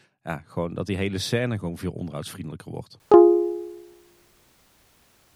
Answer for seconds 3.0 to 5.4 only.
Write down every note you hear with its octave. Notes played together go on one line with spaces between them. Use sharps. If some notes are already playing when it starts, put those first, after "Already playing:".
F4 G#4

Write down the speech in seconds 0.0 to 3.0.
ja, gewoon dat die hele scène gewoon veel onderhoudsvriendelijker wordt.